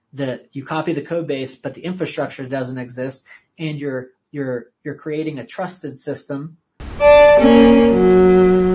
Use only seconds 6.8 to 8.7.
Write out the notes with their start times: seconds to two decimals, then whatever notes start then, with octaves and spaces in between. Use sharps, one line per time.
7.00 D5 A5
7.40 A#3 C#4
7.92 F#3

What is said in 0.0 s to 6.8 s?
that you copy the code base, but the infrastructure doesn't exist, and you're you're you're creating a trusted system